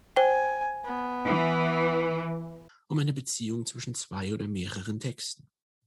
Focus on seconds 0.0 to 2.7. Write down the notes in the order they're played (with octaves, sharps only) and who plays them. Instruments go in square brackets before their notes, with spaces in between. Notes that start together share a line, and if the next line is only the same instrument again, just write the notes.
[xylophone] C5 G5 [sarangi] G#5
[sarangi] B3
[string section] E3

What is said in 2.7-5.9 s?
um eine Beziehung zwischen zwei oder mehreren Texten.